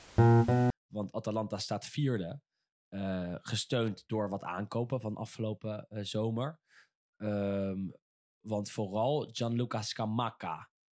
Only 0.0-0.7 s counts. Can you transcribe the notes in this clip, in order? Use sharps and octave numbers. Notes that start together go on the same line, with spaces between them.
A#2
B2